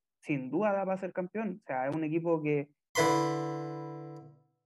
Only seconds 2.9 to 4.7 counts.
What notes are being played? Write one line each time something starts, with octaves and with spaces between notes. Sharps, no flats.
D3 E4 B4 B5 C6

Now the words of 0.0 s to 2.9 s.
sin duda da para ser campeón. O sea, es un equipo que,